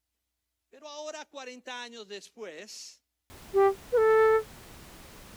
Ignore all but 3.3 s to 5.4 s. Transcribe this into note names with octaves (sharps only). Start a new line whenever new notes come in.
G4
B4
A4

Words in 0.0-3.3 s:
Pero ahora, 40 años después,